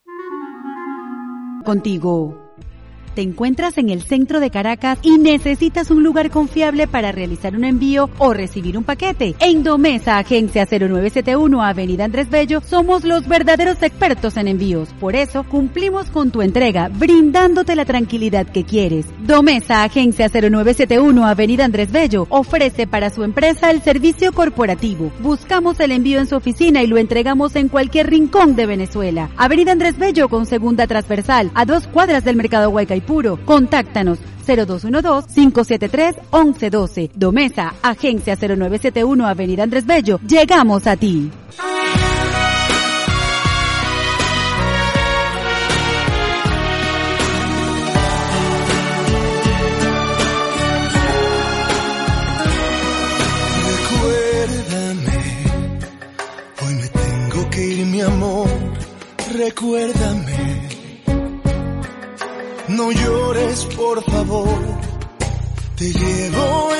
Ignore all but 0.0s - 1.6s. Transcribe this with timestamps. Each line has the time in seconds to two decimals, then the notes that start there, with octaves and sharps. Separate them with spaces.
0.07 F4
0.18 F#4
0.30 D4
0.40 C#4
0.52 B3
0.64 C#4
0.75 F4
0.86 C#4
0.97 B3
1.10 B3